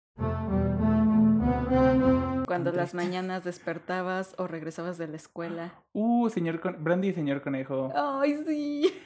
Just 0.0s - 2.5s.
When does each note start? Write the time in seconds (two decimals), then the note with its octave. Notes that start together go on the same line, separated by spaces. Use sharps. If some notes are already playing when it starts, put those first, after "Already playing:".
0.19 F2 C3 A3
0.49 E2 B2 G3
0.80 E2 B2 A3
1.10 E2 B2 A3
1.41 D2 C3 B3
1.71 D2 C3 C4
2.01 F2 C3 C4